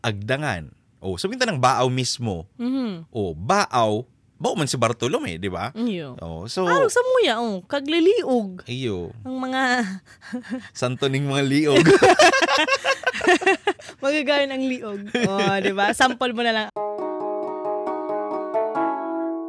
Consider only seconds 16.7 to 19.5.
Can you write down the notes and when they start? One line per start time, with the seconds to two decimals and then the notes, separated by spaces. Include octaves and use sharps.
16.76 G#3
16.98 D#4 F#4
17.20 G#3
17.43 D#4 F#4
17.65 G#3
17.86 D#4 F#4
18.09 G#3
18.31 D#4 F#4
18.54 A3
18.75 C#4 E4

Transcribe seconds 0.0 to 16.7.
Agdangan. O, sabihin ta ng Baaw mismo. Mhm. O, Baaw, Bao man si Bartolome, di ba? Iyo. Oh, so, Araw sa muya, oh, kagliliog. ayo, Ang mga santo ning mga liog. magagaya ng liog. Oh, di ba? Sample mo na lang